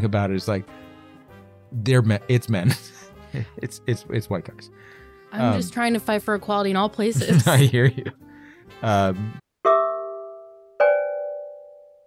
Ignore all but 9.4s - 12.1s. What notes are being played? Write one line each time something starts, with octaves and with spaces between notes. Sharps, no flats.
G4 A#4 E5 D6 E6
B4 C5 D5 G5 G#5